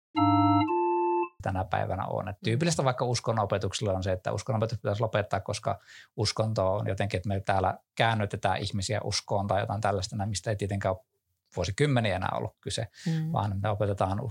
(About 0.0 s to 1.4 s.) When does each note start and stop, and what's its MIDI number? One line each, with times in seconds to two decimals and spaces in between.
0.17 0.60 44
0.17 0.60 62
0.17 0.60 77
0.17 0.60 82
0.17 0.60 88
0.68 1.23 65
0.68 1.23 81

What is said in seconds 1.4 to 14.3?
tänä päivänä on. Et mm. tyypillistä vaikka uskonnonopetuksella on se, että uskonnonopetus pitäisi lopettaa, koska uskonto on jotenkin, että me täällä käännytetään ihmisiä uskoon tai jotain tällaista, mistä ei tietenkään ole vuosikymmeniä enää ollut kyse, mm. vaan me opetetaan